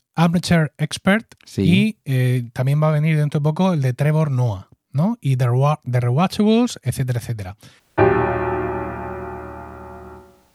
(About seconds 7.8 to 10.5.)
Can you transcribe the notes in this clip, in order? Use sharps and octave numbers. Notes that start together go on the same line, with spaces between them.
D#1 B1 G4